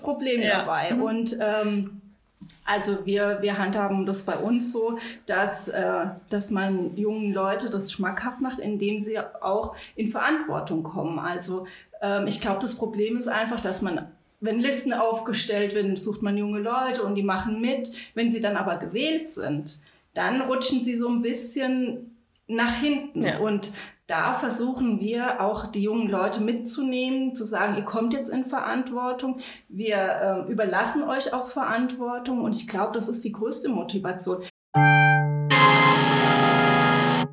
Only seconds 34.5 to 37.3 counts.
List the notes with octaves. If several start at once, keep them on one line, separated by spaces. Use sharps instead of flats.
D3 G5 G6 C7
E2 C#3 G#4 C5 C6
G4 D#5 F5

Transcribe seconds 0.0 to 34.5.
Problem Ja. dabei. Mhm. Und ähm, also wir, wir handhaben das bei uns so, dass, äh, dass man jungen Leute das schmackhaft macht, indem sie auch in Verantwortung kommen. Also ähm, ich glaube, das Problem ist einfach, dass man wenn Listen aufgestellt werden, sucht man junge Leute und die machen mit. Wenn sie dann aber gewählt sind, dann rutschen sie so ein bisschen nach hinten. Ja. Und da versuchen wir auch die jungen Leute mitzunehmen, zu sagen, ihr kommt jetzt in Verantwortung, wir ähm, überlassen euch auch Verantwortung und ich glaube, das ist die größte Motivation,